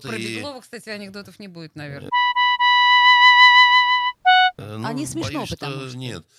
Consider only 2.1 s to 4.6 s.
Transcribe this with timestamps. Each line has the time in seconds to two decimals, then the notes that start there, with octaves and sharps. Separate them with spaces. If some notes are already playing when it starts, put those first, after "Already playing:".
2.12 B5
2.35 B5
2.59 B5
4.25 F#5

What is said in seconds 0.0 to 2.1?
Про и, Беглова, кстати, анекдотов не будет, наверное.